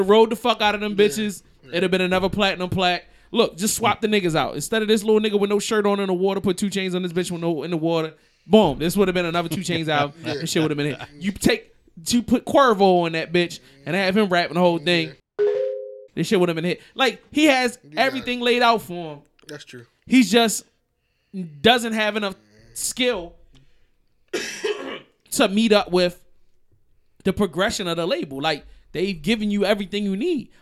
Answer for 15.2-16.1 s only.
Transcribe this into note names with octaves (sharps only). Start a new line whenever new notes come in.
G#4
B4
C5